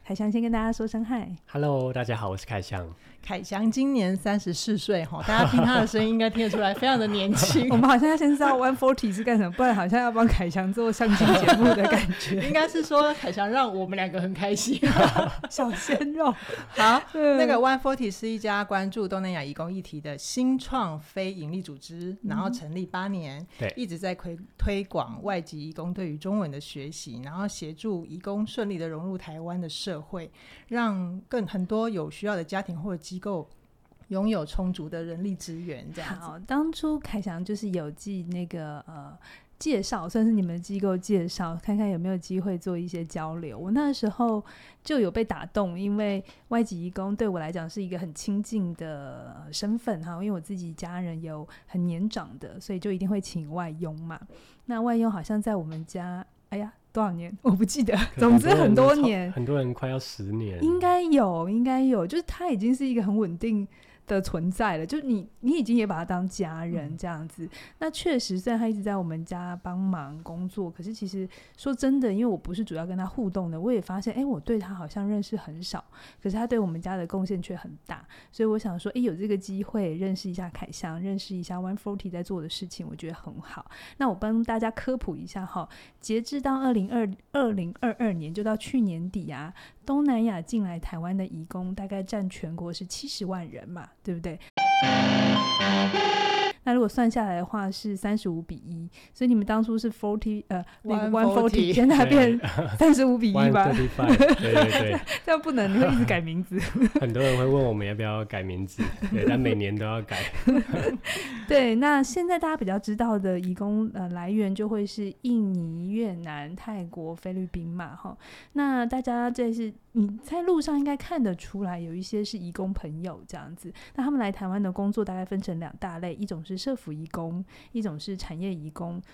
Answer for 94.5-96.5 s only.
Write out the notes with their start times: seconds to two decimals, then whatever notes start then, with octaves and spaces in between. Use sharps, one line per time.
94.58 G5
94.83 G#2 C3
95.36 C6
95.60 G2
95.94 G4 G#4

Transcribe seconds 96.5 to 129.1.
那如果算下来的话是三十五比一，所以你们当初是 forty 呃那个 one forty，现在变 三十五比一吧？对对对， 这样不能，你会一直改名字。很多人会问我们要不要改名字，对，但每年都要改。对，那现在大家比较知道的移工呃来源就会是印尼、越南、泰国、菲律宾嘛，哈。那大家这是你在路上应该看得出来，有一些是义工朋友这样子。那他们来台湾的工作大概分成两大类，一种是社服义工，一种是产业义工。